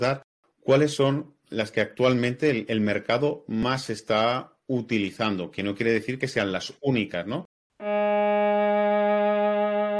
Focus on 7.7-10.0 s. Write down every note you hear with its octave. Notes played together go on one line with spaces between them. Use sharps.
G#3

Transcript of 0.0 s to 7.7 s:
dar, cuáles son las que actualmente el, mercado más está utilizando? Que no quiere decir que sean las únicas, ¿no?